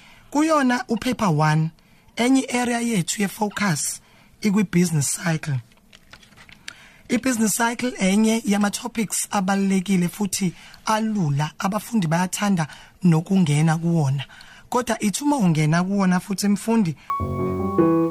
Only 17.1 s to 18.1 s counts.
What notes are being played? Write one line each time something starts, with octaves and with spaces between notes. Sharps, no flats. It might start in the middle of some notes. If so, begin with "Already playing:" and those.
Already playing: C#6
F#1
F#2
G3
E3